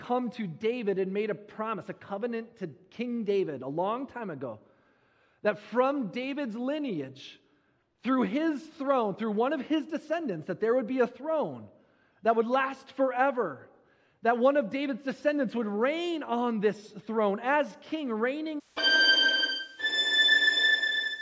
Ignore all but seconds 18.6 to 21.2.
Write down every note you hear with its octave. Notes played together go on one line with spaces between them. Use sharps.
G6
A6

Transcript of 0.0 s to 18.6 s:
come to David and made a promise, a covenant to King David a long time ago, that from David's lineage, through his throne, through one of his descendants, that there would be a throne that would last forever. That one of David's descendants would reign on this throne as king, reigning